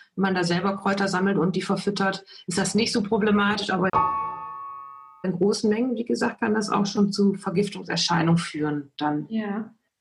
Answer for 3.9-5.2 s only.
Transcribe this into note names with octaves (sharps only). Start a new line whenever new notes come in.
A5 C#6 D#6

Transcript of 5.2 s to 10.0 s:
in großen Mengen, wie gesagt, kann das auch schon zu Vergiftungserscheinungen führen. Dann. Ja.